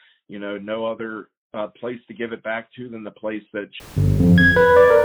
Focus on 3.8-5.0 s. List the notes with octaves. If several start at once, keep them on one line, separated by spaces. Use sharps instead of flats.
G1
F2
G#6
B4
D5
A#4